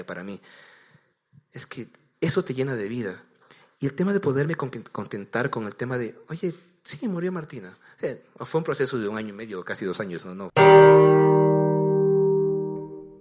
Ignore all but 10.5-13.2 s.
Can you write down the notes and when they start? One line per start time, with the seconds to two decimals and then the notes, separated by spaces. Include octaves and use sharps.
10.57 D#3 G3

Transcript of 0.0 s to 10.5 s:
para mí. Es que eso te llena de vida. Y el tema de poderme contentar con el tema de, oye, sí, murió Martina. fue un proceso de un año y medio, casi dos años, no, no